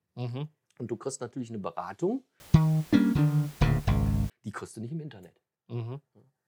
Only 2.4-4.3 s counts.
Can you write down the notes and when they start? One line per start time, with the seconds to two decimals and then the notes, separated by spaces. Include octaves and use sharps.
2.54 D#3
2.93 G3 A#3 C#4 D4
3.15 D3 D#3 C#4 D4
3.61 D1 D2 A#2 C#3
3.87 G#1 C#2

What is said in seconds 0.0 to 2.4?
Mhm. Und du kriegst natürlich eine Beratung,